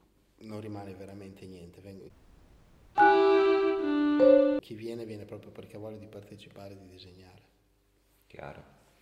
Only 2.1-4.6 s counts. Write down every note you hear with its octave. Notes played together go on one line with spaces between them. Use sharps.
E4 G4 G#5 F#6
D4
C5 C#5